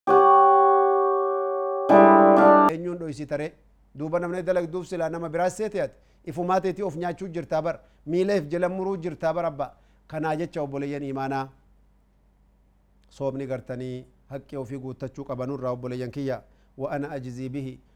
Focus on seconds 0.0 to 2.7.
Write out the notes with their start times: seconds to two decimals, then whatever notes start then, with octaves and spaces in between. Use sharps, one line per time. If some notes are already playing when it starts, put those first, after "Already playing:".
0.07 G4 C#5 F#5
1.89 D3 G3 G#3 E4
2.36 D4 F5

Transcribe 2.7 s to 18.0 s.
eenyuun dhoysi taree duuba namni dalagduuf silaa nama biraas seete ifumaateetii of nyaachuu jirtaa bar miileef jala muruu jirtaa bar abba kanaa jecha obboleeyyan imaanaa soomni gartanii haqqii ofii guuttachuu qabanurraa obboleeyyan kiyya ana ajzii bihi